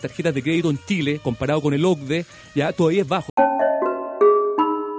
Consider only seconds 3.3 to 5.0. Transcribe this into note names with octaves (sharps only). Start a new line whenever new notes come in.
C#4 C#5 G5 A5
C#5 D#5 E5
F#4 B4
G#4
D#4 B5 E6